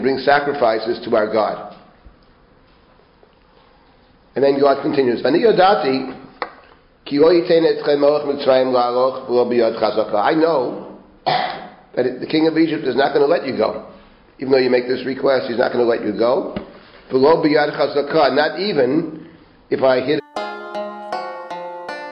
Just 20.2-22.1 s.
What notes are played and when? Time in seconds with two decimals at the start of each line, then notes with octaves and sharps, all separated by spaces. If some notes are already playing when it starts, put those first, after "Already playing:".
Already playing: D4
20.36 G#3 F4 G#4
20.75 G#3
21.12 F3 F#4
21.50 F3
21.89 D4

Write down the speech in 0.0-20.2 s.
bring sacrifices to our God. And then God continues, I know that the king of Egypt is not going to let you go. Even though you make this request, he's not going to let you go. Not even if I hit